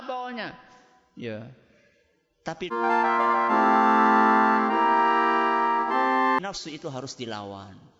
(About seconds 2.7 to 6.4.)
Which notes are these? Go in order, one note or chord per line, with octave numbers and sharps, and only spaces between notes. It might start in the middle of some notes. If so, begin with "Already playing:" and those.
Already playing: A#3 F4
G5
F5 A5
E5 G5
D5 F5
F5
E5 G5
A3 C4 E4 G4 F5 A5
A#3 E4 G4 G5 A#5
C4 G4 A5 C6